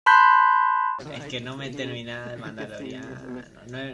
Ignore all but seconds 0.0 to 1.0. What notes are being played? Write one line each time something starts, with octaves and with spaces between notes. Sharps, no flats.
A5 B5 C6 F#6 G6 B6